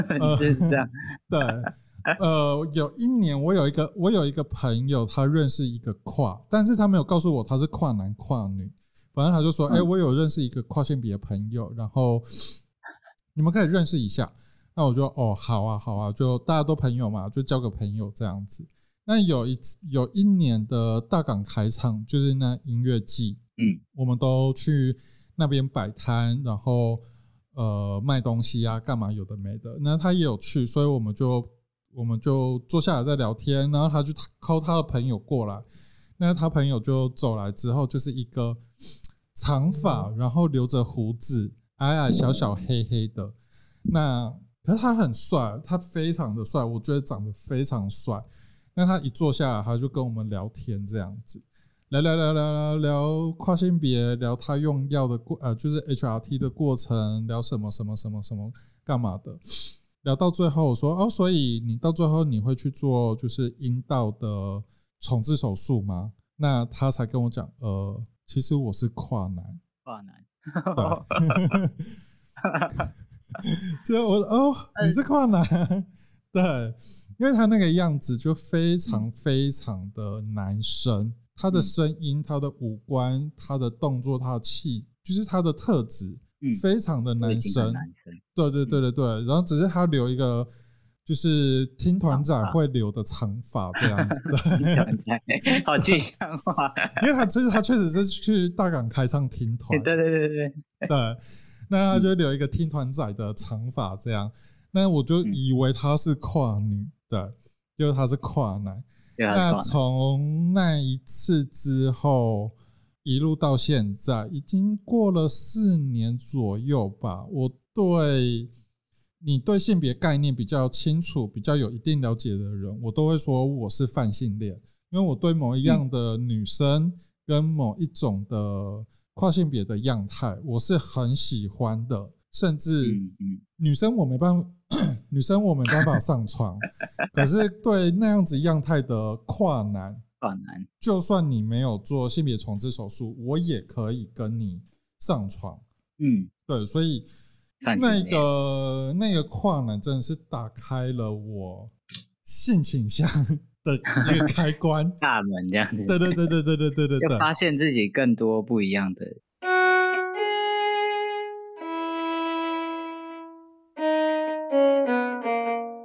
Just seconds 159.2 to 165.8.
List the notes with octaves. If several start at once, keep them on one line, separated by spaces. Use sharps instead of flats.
F#4
G#4
E4
D#4
C#4
B3
A#3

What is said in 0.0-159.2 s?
智障。对。呃，有一年我有一个我有一个朋友，他认识一个跨，但是他没有告诉我他是跨男跨女，反正他就说，哎，我有认识一个跨性别朋友，然后你们可以认识一下。那我就哦，好啊，好啊，就大家都朋友嘛，就交个朋友这样子。那有一次有一年的大港开唱，就是那音乐季，嗯，我们都去那边摆摊，然后呃卖东西啊，干嘛有的没的。那他也有去，所以我们就 我们就坐下来在聊天，然后他就 call 他的朋友过来，那他朋友就走来之后，就是一个长发，然后留着胡子，矮矮小小黑黑的，那。可是他很帅，他非常的帅，我觉得长得非常帅。那他一坐下来，他就跟我们聊天，这样子 聊聊聊聊聊聊跨性别，聊他用药的过呃，就是 HRT 的过程，聊什么什么什么什么 干嘛的。聊到最后我说哦，所以你到最后你会去做就是阴道的重置手术吗？那他才跟我讲，呃，其实我是跨男，跨男。就我哦，你是跨男，对，因为他那个样子就非常非常的男生，他的声音、他的五官、他的动作、他的气，就是他的特质，非常的男生。对对对对对，然后只是他留一个就是听团长会留的长发这样子的，好具象化。因为他其实他确实是去大港开唱听团，对对对对对。对。那他就留一个听团仔的长发，这样，那我就以为他是跨女，的，就是他是跨男。那从那一次之后，一路到现在，已经过了四年左右吧。我对你对性别概念比较清楚、比较有一定了解的人，我都会说我是泛性恋，因为我对某一样的女生跟某一种的。跨性别的样态，我是很喜欢的，甚至女生我没办法，女生我没办法上床，可是对那样子样态的跨男，跨男，就算你没有做性别重置手术，我也可以跟你上床。嗯，对，所以那个那个跨男真的是打开了我性倾向。的一个开关 大门这样子，对对对对对对对对对，发现自己更多不一样的